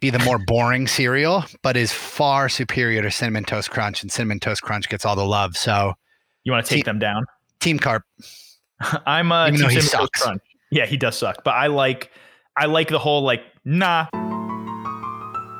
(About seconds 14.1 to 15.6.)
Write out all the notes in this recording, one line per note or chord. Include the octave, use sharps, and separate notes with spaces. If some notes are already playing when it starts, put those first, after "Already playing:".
A2 F#3 A3 A5 B5
A#5 C6
B5 C#6
A#5 C6
C#6 D#6
C6 D6
D#6
E6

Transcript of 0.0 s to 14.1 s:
be the more boring cereal, but is far superior to cinnamon toast crunch, and cinnamon toast crunch gets all the love. So You want to take See- them down? Team Karp, I'm uh, Even Team Cinnamon Toast. Crunch. Yeah, he does suck, but I like I like the whole like nah,